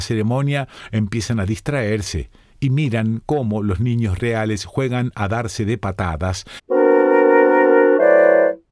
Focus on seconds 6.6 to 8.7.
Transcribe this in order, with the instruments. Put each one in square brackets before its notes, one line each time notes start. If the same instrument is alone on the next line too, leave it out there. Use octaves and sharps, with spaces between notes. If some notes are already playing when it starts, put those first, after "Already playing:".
[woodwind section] B3 C4 D4 F#4 A#4
F#3 A3 E4 B4 C5 D5